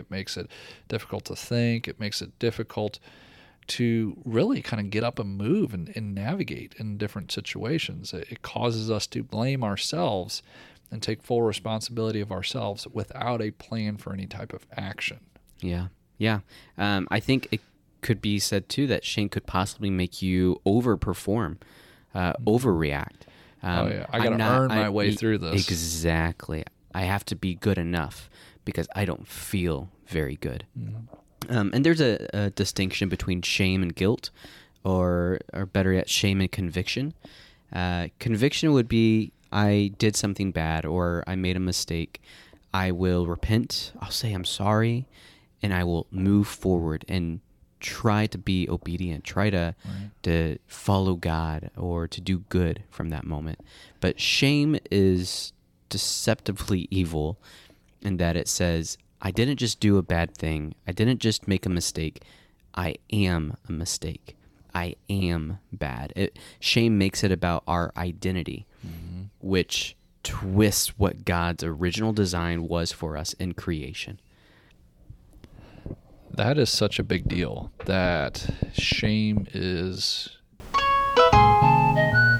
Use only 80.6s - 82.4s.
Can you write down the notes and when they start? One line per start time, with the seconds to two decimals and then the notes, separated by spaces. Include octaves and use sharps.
80.74 C#5 C#6
81.17 B4 E5
81.33 C2 A2 G3 G#4 C6
81.61 C3 D#3 A3 A5
81.95 D#5
82.12 A#2 F#6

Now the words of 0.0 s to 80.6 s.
It makes it difficult to think. It makes it difficult to really kind of get up and move and, and navigate in different situations. It, it causes us to blame ourselves and take full responsibility of ourselves without a plan for any type of action. Yeah. Yeah. Um, i think it could be said too that shame could possibly make you overperform, uh, mm-hmm. overreact. Um, oh yeah, I got to earn my I, way through this. Exactly. I have to be good enough because I don't feel very good. Mm-hmm. Um, and there's a, a, distinction between shame and guilt, or or better yet, shame and conviction. Uh, conviction would be I did something bad or I made a mistake. I will repent. I'll say I'm sorry, and I will move forward and try to be obedient, try to right. to follow God or to do good from that moment. But shame is deceptively evil in that it says, I didn't just do a bad thing. I didn't just make a mistake. I am a mistake. I am bad. It, shame makes it about our identity, mm-hmm. which twists what God's original design was for us in creation that is such a big deal that shame is